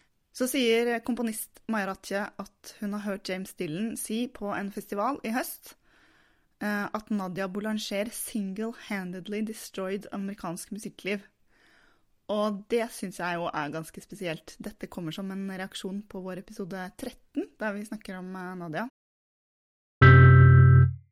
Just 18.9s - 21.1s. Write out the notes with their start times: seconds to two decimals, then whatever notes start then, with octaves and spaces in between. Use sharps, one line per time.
20.01 F#2 C3 E6 G6 B6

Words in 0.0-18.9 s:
så sier komponist Maya Ratche at hun har hørt James Dillon si på en festival i høst eh, at Nadia Boulanger single-handedly destroyed amerikansk musikkliv. Og det syns jeg jo er ganske spesielt. Dette kommer som en reaksjon på vår episode 13, der vi snakker om eh, Nadia.